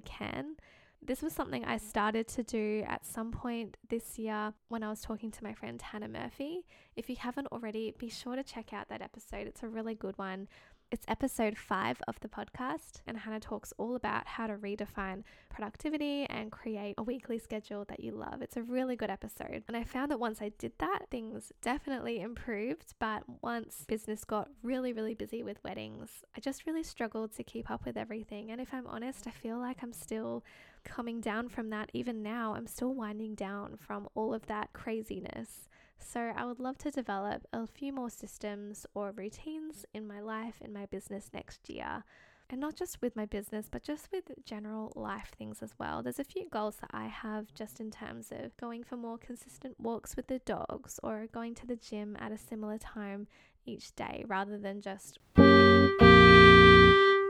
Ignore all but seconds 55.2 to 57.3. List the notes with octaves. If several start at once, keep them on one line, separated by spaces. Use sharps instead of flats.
F#2 A#3 C#4 G4
A#1 F2 A#3 G4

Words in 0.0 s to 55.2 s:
can this was something I started to do at some point this year when I was talking to my friend Hannah Murphy. If you haven't already, be sure to check out that episode. It's a really good one. It's episode five of the podcast, and Hannah talks all about how to redefine productivity and create a weekly schedule that you love. It's a really good episode. And I found that once I did that, things definitely improved. But once business got really, really busy with weddings, I just really struggled to keep up with everything. And if I'm honest, I feel like I'm still coming down from that even now. I'm still winding down from all of that craziness. So I would love to develop a few more systems or routines in my life, in my business next year and not just with my business, but just with general life things as well. There's a few goals that I have just in terms of going for more consistent walks with the dogs or going to the gym at a similar time each day rather than just